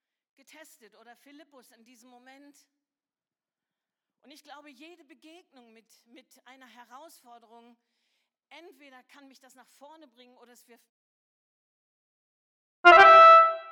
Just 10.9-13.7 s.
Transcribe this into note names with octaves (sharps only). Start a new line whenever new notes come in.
F4
E5
G4
E5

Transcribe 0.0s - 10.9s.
getestet oder Philippus in diesem Moment. Und ich glaube, jede Begegnung mit, mit einer Herausforderung, entweder kann mich das nach vorne bringen oder es wirft